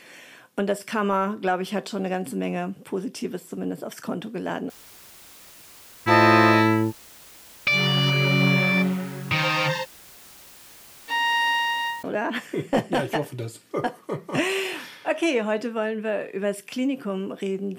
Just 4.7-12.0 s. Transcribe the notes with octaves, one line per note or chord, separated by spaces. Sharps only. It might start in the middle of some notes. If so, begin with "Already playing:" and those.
A2 E4 F4 C5 D#5 A5
C#3 F#3 D5
D#3 C5 A5 A#5
A#5